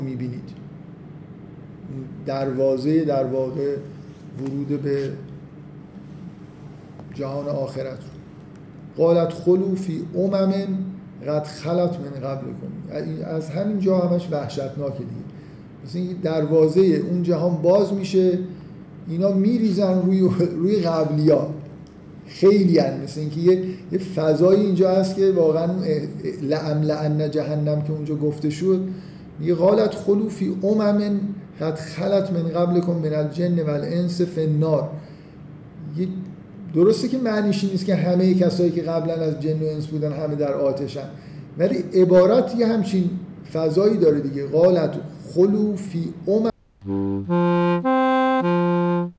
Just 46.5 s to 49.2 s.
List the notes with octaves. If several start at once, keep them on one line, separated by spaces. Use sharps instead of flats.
G2
F3
C4
F3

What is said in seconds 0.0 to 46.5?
می‌بینید. دروازه در واقع ورود به جهان آخرت رو. قالت خلو فی امم قد خلط من قبل کن از همین جا همش وحشتناکه دیگه. مثل این دروازه اون جهان باز میشه اینا میریزن روی روی قبلی ها خیلی هن. مثل اینکه یه, یه فضایی اینجا هست که واقعا لعم لعن جهنم که اونجا گفته شد. میگه قالت خلو فی امم قد خلط من قبل کن من الجن و الانس فنار درسته که معنیش نیست که همه کسایی که قبلا از جن و انس بودن همه در آتشن. ولی عبارت یه همچین فضایی داره دیگه. قالت خلو فی